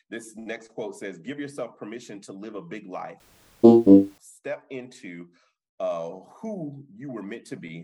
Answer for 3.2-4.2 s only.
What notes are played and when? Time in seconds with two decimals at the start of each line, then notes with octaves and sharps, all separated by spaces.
3.64 A#2
3.86 G2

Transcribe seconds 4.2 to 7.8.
Step into uh, who you were meant to be.